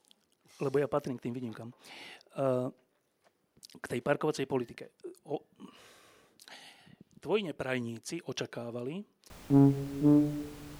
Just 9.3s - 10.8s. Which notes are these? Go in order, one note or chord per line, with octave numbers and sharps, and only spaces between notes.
C#3
D3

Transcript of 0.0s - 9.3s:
lebo ja patrím k tým výnimkám. Uh, k tej parkovacej politike. O, tvoji neprajníci očakávali,